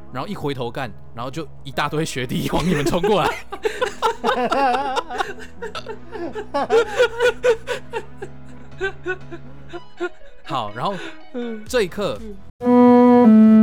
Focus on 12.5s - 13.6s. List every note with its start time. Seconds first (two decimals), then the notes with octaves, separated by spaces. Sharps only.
12.65 B3
13.24 A3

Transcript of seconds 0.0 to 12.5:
然后一回头干，然后就一大堆学弟往你们冲过来。好，然后这一刻，